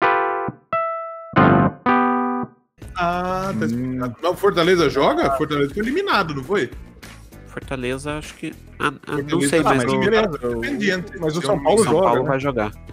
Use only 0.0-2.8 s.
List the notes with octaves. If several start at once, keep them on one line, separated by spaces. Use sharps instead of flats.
F4 G4 A4 B4
E5
G1 A2 F3 C4 F4 F#5
B3 G4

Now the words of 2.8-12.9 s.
Ah, tá Hum. explicado. O Fortaleza joga? Fortaleza foi eliminado, não foi? Fortaleza, acho que. Ah, ah, não sei, tá, mas mas o o- o-. Mas o São Paulo São joga. Paulo né? vai jogar.